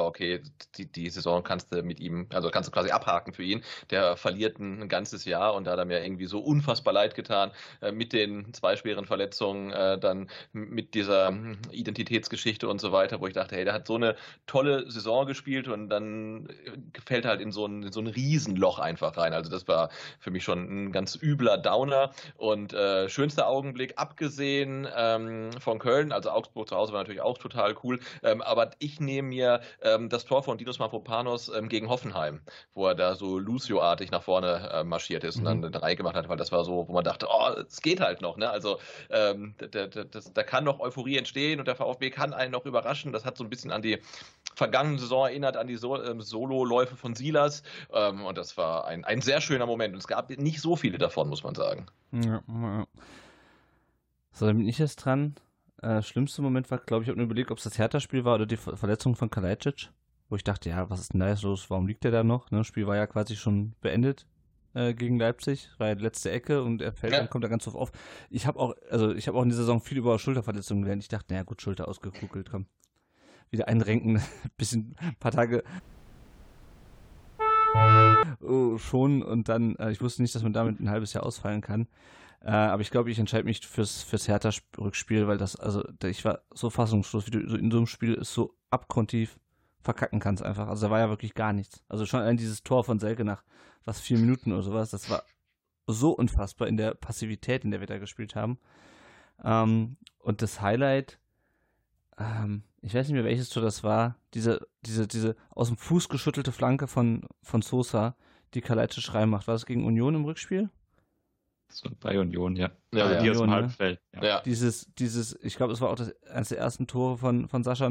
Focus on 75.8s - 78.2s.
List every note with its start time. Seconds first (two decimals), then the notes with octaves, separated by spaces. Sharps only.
77.40 A4
77.74 A2 A4